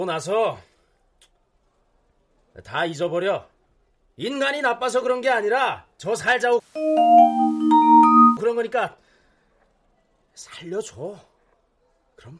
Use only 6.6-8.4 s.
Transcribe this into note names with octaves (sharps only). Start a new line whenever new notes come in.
D#4 D#5
A#3 F5
A#3 G5
D#4
D#4
A#5
A#3
A#3 D#6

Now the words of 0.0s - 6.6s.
나서 다 잊어버려. 인간이 나빠서 그런 게 아니라 저 살자고